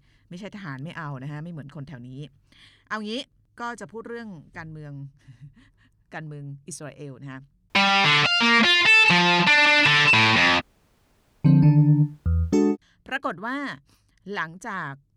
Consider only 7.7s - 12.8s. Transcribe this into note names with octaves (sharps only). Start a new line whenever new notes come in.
G3
D3
F5
A#3
F4
A4
F3
D4
D4
D3
A2
F2
D3 F3 C4
D3 D#3 D4
E2
G#3 D4 F#4 A4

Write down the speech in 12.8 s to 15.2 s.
ปรากฏว่าหลังจาก